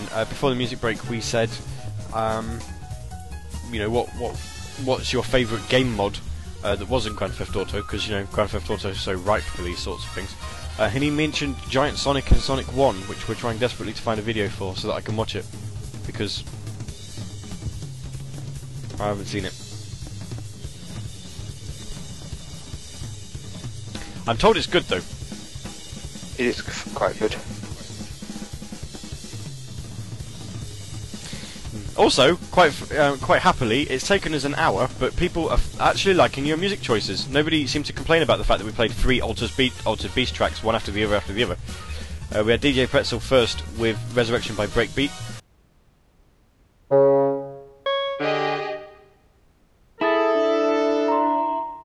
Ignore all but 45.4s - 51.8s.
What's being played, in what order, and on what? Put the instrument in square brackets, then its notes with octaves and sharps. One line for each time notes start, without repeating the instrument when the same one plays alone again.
[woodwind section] C#3
[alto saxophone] C#5
[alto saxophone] D3 [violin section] G4 G#4 D#5
[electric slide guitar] E4 [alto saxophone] G#4 [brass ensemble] A4 [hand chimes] A5 D#6 A6
[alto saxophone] D4
[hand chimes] A#5 C6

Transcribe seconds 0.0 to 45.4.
Uh, before the music break, we said, um, you know, what what what's your favourite game mod uh, that wasn't Grand Theft Auto? Because you know, Grand Theft Auto is so ripe for these sorts of things. Uh, and he mentioned Giant Sonic and Sonic 1, which we're trying desperately to find a video for so that I can watch it. Because I haven't seen it. I'm told it's good though. It is quite good. Also, quite um, quite happily, it's taken us an hour, but people are f- actually liking your music choices. Nobody seemed to complain about the fact that we played three Altered, Beat, Altered Beast tracks, one after the other after the other. Uh, we had DJ Pretzel first with Resurrection by Breakbeat,